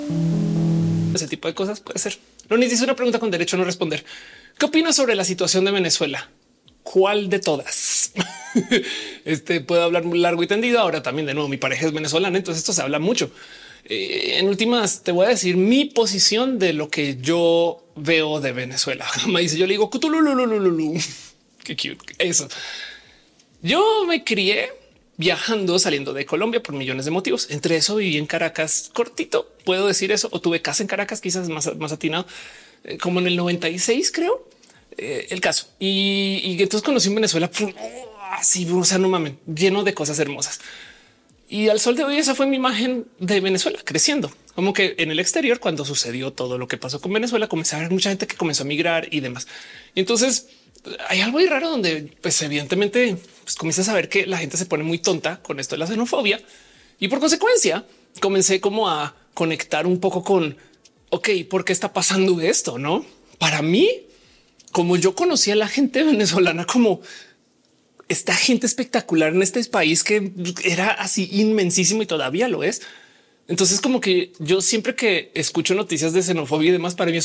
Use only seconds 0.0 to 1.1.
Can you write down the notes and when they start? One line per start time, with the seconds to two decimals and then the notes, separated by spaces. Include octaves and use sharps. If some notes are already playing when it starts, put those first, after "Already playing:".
Already playing: D4
0.10 E3
0.33 G#3
0.56 E3
0.79 G#2